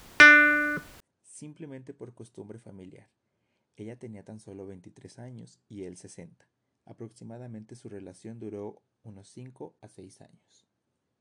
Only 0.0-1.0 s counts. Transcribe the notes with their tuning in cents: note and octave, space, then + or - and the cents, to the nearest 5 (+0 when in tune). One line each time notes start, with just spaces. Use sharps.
D4 +15